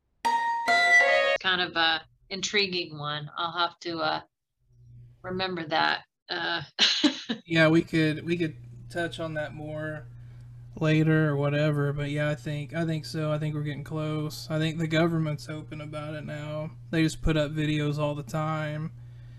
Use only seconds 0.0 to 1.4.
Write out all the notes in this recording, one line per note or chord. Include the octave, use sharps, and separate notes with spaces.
A#5
F5 B6
C#5 D#5